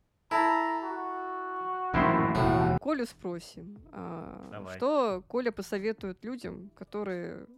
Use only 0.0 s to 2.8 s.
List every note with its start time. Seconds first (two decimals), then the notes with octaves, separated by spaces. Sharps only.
0.31 E4 A4 A#5
0.83 F#4
1.94 A1 F#2 A#2 D#3 E4 C5
2.35 E1 D#2 A2 F#4